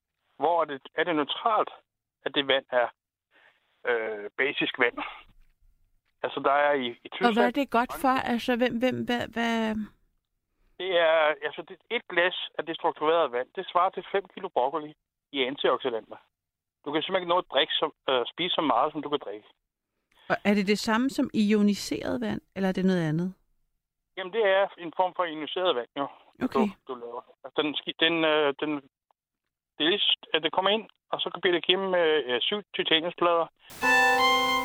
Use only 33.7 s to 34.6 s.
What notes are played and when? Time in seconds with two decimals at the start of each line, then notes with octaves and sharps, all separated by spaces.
33.82 C4 B4 A5
34.20 C6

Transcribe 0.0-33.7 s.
Hvor er det, er det neutralt, at det vand er øh, basisk vand. Altså, der er i, i Tyskland... Og hvad er det godt for? Altså, hvem, hvem, hvad, hvad... Det er, altså, det, et glas af det strukturerede vand, det svarer til 5 kilo broccoli i antioxidanter. Du kan simpelthen ikke nå at drikke så, øh, spise så meget, som du kan drikke. Og er det det samme som ioniseret vand, eller er det noget andet? Jamen, det er en form for ioniseret vand, jo. Okay. Du, du laver. Altså, den, den, øh, den, det, er, at det kommer ind, og så bliver det gennem øh, syv titaniumsplader,